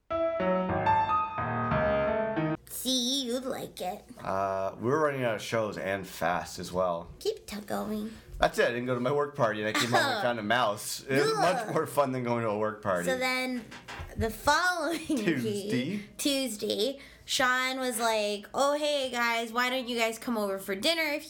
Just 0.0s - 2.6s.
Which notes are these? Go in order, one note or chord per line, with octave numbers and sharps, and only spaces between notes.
E4
F#3
G#1
A5
D#6
D#1
C#2
A3
D#3